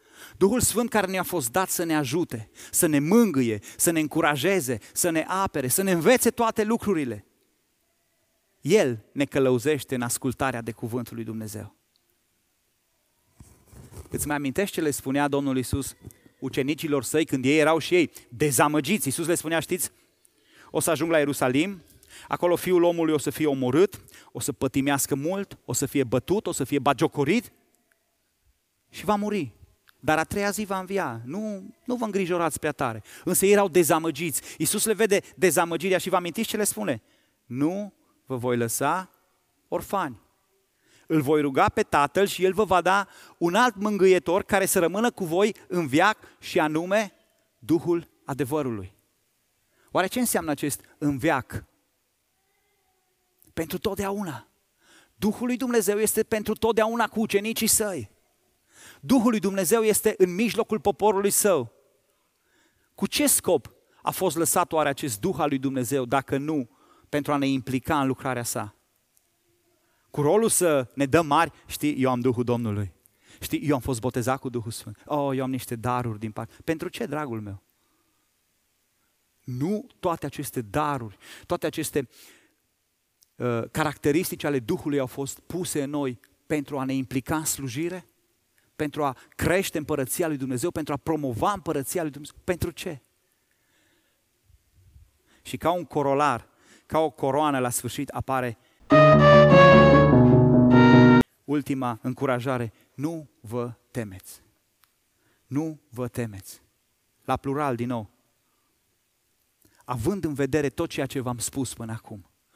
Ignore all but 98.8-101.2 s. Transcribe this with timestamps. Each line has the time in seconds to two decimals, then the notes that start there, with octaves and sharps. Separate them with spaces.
98.92 D3 D#5
99.12 D2
99.22 D5
99.32 D2
99.52 F3 C#5
99.72 D2
99.92 D3
100.12 B2
100.32 B2
100.54 B2
100.73 B2 A#4
100.93 B2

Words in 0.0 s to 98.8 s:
Duhul Sfânt care ne-a fost dat să ne ajute, să ne mângâie, să ne încurajeze, să ne apere, să ne învețe toate lucrurile. El ne călăuzește în ascultarea de cuvântul lui Dumnezeu. Îți mai amintești ce le spunea Domnul Isus ucenicilor săi când ei erau și ei dezamăgiți? Isus le spunea, știți, o să ajung la Ierusalim, acolo fiul omului o să fie omorât, o să pătimească mult, o să fie bătut, o să fie bagiocorit și va muri. Dar a treia zi va învia. Nu, nu vă îngrijorați prea tare. Însă ei erau dezamăgiți. Iisus le vede dezamăgirea și vă amintiți ce le spune? Nu vă voi lăsa orfani. Îl voi ruga pe Tatăl și El vă va da un alt mângâietor care să rămână cu voi în viac și anume Duhul adevărului. Oare ce înseamnă acest înveac? Pentru totdeauna. Duhul lui Dumnezeu este pentru totdeauna cu ucenicii săi. Duhul lui Dumnezeu este în mijlocul poporului său. Cu ce scop a fost lăsat oare acest Duh al lui Dumnezeu, dacă nu pentru a ne implica în lucrarea sa? Cu rolul să ne dăm mari, știi, eu am Duhul Domnului. Știi, eu am fost botezat cu Duhul Sfânt. Oh, eu am niște daruri din parte. Pentru ce, dragul meu? Nu toate aceste daruri, toate aceste uh, caracteristici ale Duhului au fost puse în noi pentru a ne implica în slujire? Pentru a crește împărăția lui Dumnezeu? Pentru a promova împărăția lui Dumnezeu? Pentru ce? Și ca un corolar, ca o coroană la sfârșit apare